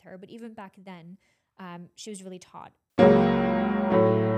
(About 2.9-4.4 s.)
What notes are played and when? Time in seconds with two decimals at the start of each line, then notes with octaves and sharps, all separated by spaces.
2.98 C#2 C#3 F#3 A#3 C#4
3.90 A2 F#3 A3